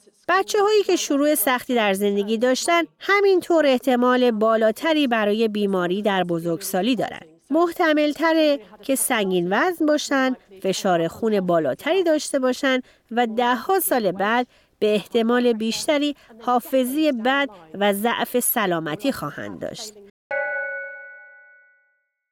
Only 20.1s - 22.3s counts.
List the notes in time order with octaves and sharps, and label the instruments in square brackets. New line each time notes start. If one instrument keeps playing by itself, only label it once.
[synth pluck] C#5 D5 G#5 [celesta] F#6 B6 C#7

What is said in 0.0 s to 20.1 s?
بچه هایی که شروع سختی در زندگی داشتن همینطور احتمال بالاتری برای بیماری در بزرگسالی دارند. محتمل تره که سنگین وزن باشن، فشار خون بالاتری داشته باشن و دهها سال بعد به احتمال بیشتری حافظی بد و ضعف سلامتی خواهند داشت